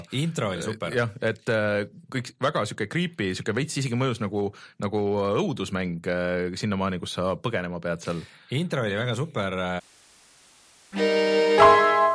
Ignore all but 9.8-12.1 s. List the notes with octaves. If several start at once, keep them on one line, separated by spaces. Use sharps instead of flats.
G3 D#4 A#4
G#4 E5 C6